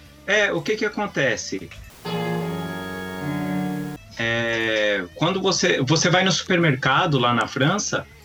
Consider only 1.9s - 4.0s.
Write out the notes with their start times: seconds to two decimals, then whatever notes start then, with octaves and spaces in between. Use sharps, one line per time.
2.05 A#2 E3 G#4 A4
2.40 F#2 A#4 C#5
3.19 D3 F#3